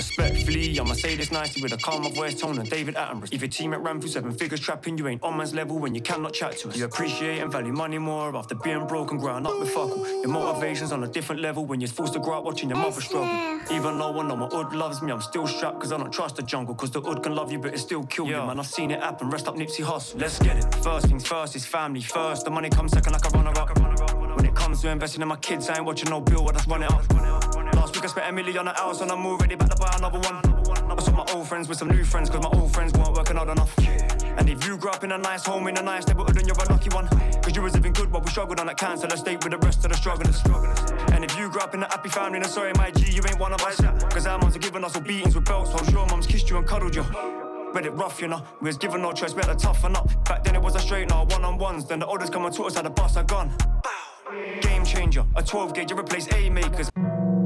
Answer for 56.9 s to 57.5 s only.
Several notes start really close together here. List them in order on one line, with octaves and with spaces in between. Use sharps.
F#3 E3 A#2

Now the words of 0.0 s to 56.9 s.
Respectfully, I'ma say this nicely with a calmer voice tone than David Attenborough. If your team at ran through seven figures trapping, you ain't on man's level when you cannot chat to us. You appreciate and value money more after being broke and growing up with fuckle. Your motivation's on a different level when you're forced to grow up watching your mother struggle. Even though I know my hood loves me, I'm still strapped cause I don't trust the jungle. Cause the hood can love you, but it still kill you, man. I've seen it happen. Rest up Nipsey Hussle. Let's get it. First things first is family first. The money comes second like a runner up. When it comes to investing in my kids, I ain't watching no bill, I just run it up. Last week I spent a million on a house and I'm already back to buy another one. I saw my old friends with some new friends cause my old friends weren't working hard enough. And if you grew up in a nice home in a nice neighborhood, then you're a lucky one. Cause you was living good while we struggled on that council estate with the rest of the strugglers. And if you grew up in a happy family, then sorry, my G, you ain't one of us. Cause our moms are giving us all beatings with belts, while your mom's kissed you and cuddled you. Read it rough, you know. We was given no choice, we had to toughen up. Back then it was a straight, now one on ones. Then the orders come and taught us how to bust a gun. Game changer, a 12 gauge, you replace A makers.